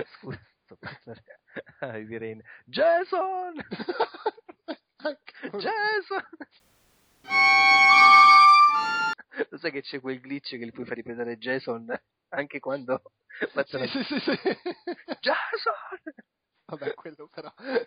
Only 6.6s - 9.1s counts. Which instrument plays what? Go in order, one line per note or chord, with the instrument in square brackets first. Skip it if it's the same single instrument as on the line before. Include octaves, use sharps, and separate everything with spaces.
[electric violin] G5 C#6
[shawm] D6
[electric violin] A5 F6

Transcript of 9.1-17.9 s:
Lo sai che c'è quel glitch che gli puoi far ripetere Jason anche quando Sì, sì, sì, sì. Jason! Vabbè, quello però